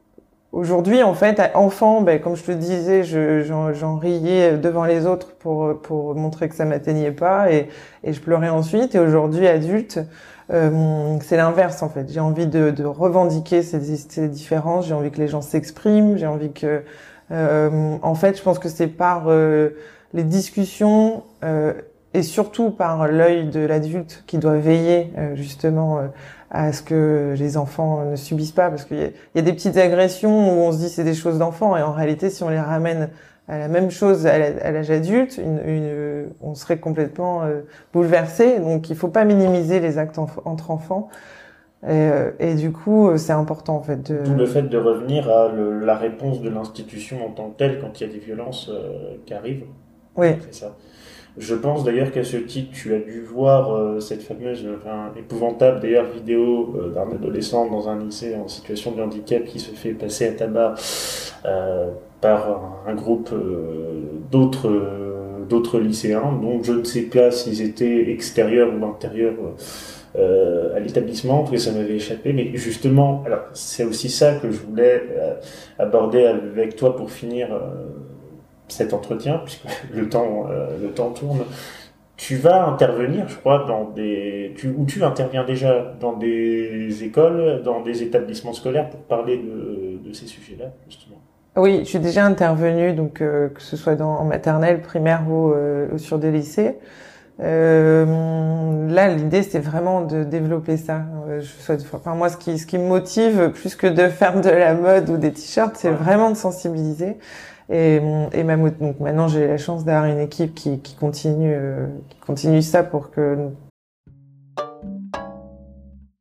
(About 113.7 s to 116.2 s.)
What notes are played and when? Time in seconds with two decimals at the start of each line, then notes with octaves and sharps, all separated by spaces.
114.07 C#3
114.57 D3 A#4 D5
114.82 G3 C4
115.14 C#2 D#3 G3 C#4 E4